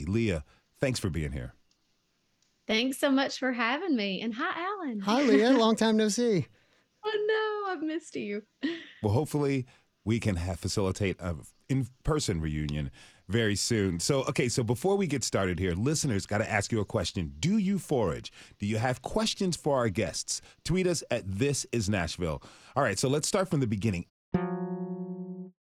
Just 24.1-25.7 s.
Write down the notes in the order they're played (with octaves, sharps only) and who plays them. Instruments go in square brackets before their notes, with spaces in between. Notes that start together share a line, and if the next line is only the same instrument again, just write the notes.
[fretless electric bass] F3 F#3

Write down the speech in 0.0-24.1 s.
Leah, thanks for being here. Thanks so much for having me. And hi, Alan. Hi, Leah. Long time no see. oh no, I've missed you. Well, hopefully we can have facilitate a in-person reunion very soon. So, okay, so before we get started here, listeners got to ask you a question. Do you forage? Do you have questions for our guests? Tweet us at This Is Nashville. All right, so let's start from the beginning.